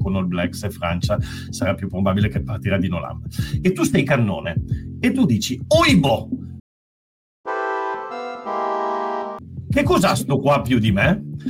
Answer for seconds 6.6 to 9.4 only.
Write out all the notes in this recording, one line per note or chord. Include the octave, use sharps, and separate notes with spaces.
E4 G4 A4 B4 C5
B3 F5 E6
G#3 A#3 E4 G4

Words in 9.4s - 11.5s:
che cos'ha sto qua più di me?